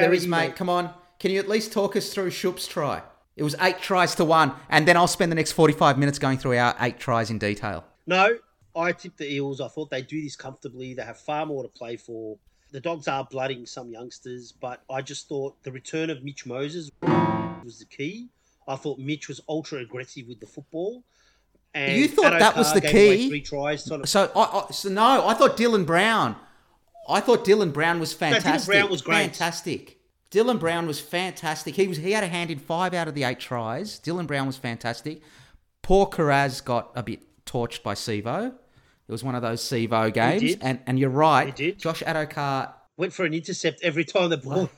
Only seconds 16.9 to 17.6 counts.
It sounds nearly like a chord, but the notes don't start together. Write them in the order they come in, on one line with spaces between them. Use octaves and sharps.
F3 D#3 A2 F2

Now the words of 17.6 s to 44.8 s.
was the key. I thought Mitch was ultra aggressive with the football. And You thought that was the key? Three tries. So, So, I, I, so no, I thought Dylan Brown. I thought Dylan Brown was fantastic. Dylan Brown was great. Fantastic. Dylan Brown was fantastic. He was he had a hand in five out of the eight tries. Dylan Brown was fantastic. Poor Kiraz got a bit torched by Sivo. It was one of those Sivo games, and and you're right. Josh Addo-Carr. Went for an intercept every time the ball.